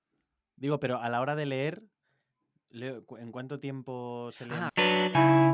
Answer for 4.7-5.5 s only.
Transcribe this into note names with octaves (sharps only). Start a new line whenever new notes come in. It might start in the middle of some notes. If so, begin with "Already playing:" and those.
F#3 D4 B4
C#3 D#4 E4 G#5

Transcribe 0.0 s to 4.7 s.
Digo, pero a la hora de leer, leo- ¿en cuánto tiempo se lee Ah.